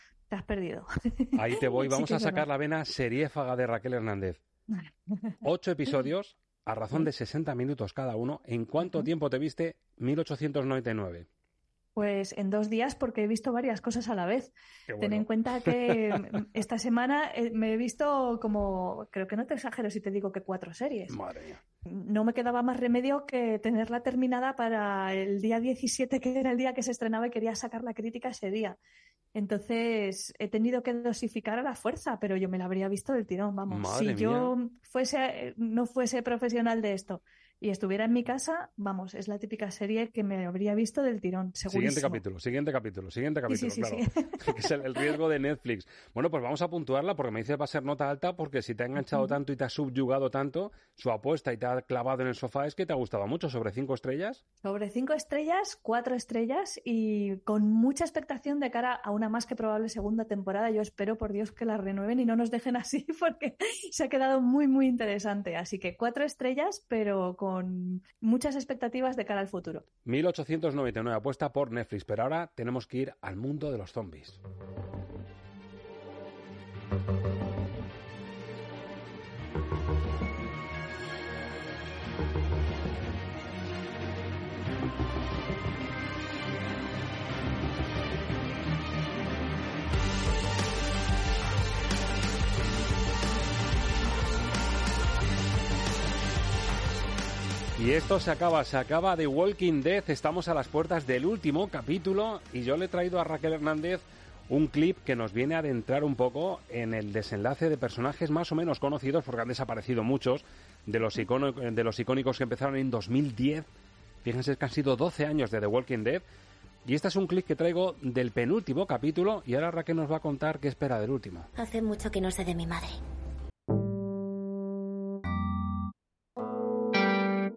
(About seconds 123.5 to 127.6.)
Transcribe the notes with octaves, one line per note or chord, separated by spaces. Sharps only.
G#1 A2 G3
F2 G3 A#3 D6
A2 B3
G3 A#4 G5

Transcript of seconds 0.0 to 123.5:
te has perdido. Ahí te voy, vamos a sacar verdad. la vena seriéfaga de Raquel Hernández. Ocho episodios a razón de 60 minutos cada uno. ¿En cuánto tiempo te viste 1899? Pues en dos días porque he visto varias cosas a la vez. Ten en cuenta que mm, esta semana eh, me he visto como, creo que no te exagero si te digo que cuatro series. Madre mía. No me quedaba más remedio que tenerla terminada para el día 17, que era el día que se estrenaba y quería sacar la crítica ese día. Entonces he tenido que dosificar a la fuerza, pero yo me la habría visto del tirón, vamos. Madre si yo fuese, no fuese profesional de esto y estuviera en mi casa, vamos, es la típica serie que me habría visto del tirón, segurísimo. Siguiente capítulo, siguiente capítulo, siguiente Sí, capítulo, sí, sí, claro. que es el, el riesgo de Netflix. Bueno, pues vamos a puntuarla porque me dices va a ser nota alta porque si te ha enganchado tanto y te ha subyugado tanto, su apuesta y te ha clavado en el sofá es que te ha gustado mucho. ¿Sobre cinco estrellas? Sobre cinco estrellas, cuatro estrellas y con mucha expectación de cara a una más que probable segunda temporada. Yo espero, por Dios, que la renueven y no nos dejen así porque se ha quedado muy, muy interesante. Así que cuatro estrellas, pero con muchas expectativas de cara al futuro. 1899 apuesta por Netflix, pero ahora tenemos que ir al mundo de los zombies. Y esto se acaba, se acaba de Walking Dead. Estamos a las puertas del último capítulo y yo le he traído a Raquel Hernández un clip que nos viene a adentrar un poco en el desenlace de personajes más o menos conocidos, porque han desaparecido muchos de los, icono- de los icónicos que empezaron en 2010. Fíjense que han sido 12 años de The Walking Dead. Y este es un clip que traigo del penúltimo capítulo y ahora Raquel nos va a contar qué espera del último. Hace mucho que no sé de mi madre.